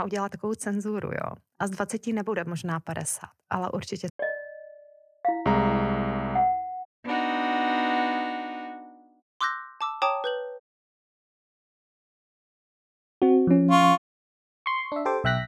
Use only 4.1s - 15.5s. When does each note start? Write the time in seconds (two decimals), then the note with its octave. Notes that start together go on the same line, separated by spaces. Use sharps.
4.19 D5 D#5
5.25 E4 F5
5.46 C2 G#3 A#5
6.35 F#5
7.04 B3 D4 D#4 F#4
9.41 C6 D6 E6 F#6 G6 A#6
9.81 A5 D6 E6
10.02 C#5 G5 A5 A#5 D6 D#6
10.24 B4 G6 F#7
13.22 C4 F#4
13.47 F3 C#4
13.71 F4 C#6
14.66 C6 C#6
14.92 D4 E5
15.05 G4 A4 C5 D6
15.24 B1 E5 G5 F#6 A#6 B6